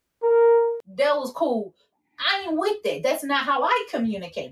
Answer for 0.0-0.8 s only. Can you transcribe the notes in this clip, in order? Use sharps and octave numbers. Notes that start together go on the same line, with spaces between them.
A#4